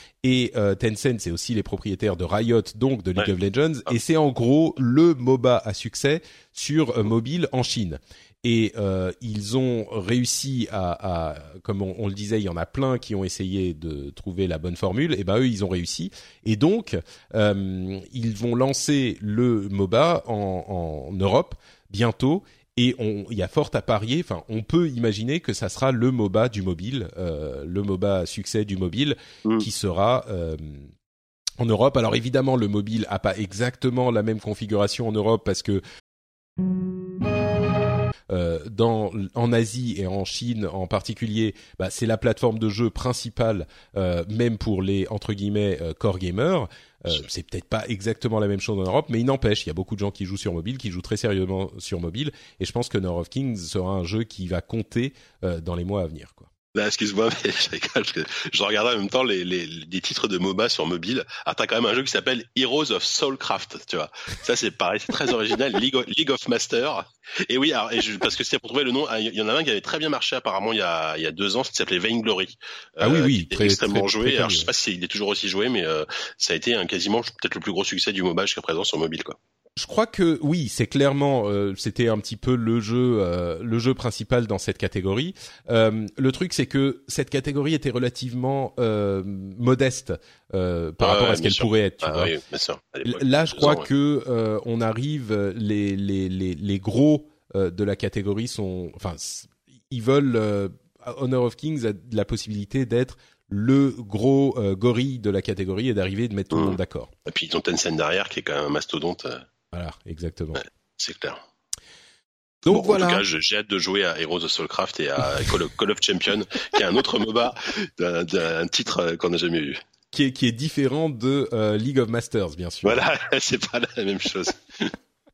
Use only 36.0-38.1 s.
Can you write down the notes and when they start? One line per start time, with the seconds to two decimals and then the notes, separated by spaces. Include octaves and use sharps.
36.58 F#3
37.21 E1 G#2 B3 G#4 D#5
37.53 F#2 B2 F3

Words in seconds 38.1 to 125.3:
euh, dans en Asie et en Chine en particulier, bah, c'est la plateforme de jeu principale, euh, même pour les entre guillemets euh, core gamers. Euh, c'est peut-être pas exactement la même chose en Europe, mais il n'empêche, il y a beaucoup de gens qui jouent sur mobile, qui jouent très sérieusement sur mobile, et je pense que Nord of Kings sera un jeu qui va compter euh, dans les mois à venir. Quoi. Là, excuse-moi, mais je, je regardais en même temps les, les, les titres de MOBA sur mobile. Ah, t'as quand même un jeu qui s'appelle Heroes of Soulcraft, tu vois. Ça, c'est pareil, c'est très original. League of, League of Master. Et oui, alors, et je, parce que c'est pour trouver le nom, ah, il y en a un qui avait très bien marché apparemment il y a, il y a deux ans, qui s'appelait Vainglory. Ah oui, oui, euh, très, extrêmement joué. alors, je sais pas s'il est toujours aussi joué, mais euh, ça a été un quasiment peut-être le plus gros succès du MOBA jusqu'à présent sur mobile, quoi. Je crois que oui, c'est clairement euh, c'était un petit peu le jeu euh, le jeu principal dans cette catégorie. Euh, le truc c'est que cette catégorie était relativement modeste par rapport à ce qu'elle pourrait être. Tu ah, vois. Oui, bien sûr. Là, je crois que on arrive les les les, les gros de la catégorie sont enfin ils veulent Honor of Kings a la possibilité d'être le gros gorille de la catégorie et d'arriver de mettre tout le mmh. monde d'accord. Et puis ils ont Tencent derrière qui est quand même un mastodonte. Voilà, exactement. c'est clair. Donc voilà. En tout cas, j'ai hâte de jouer à Heroes of Soulcraft et à Call of, Call of Champion, qui est un autre MOBA d'un titre qu'on n'a jamais eu. Qui est, qui est différent de euh, League of Masters, bien sûr. Voilà, c'est pas la même chose.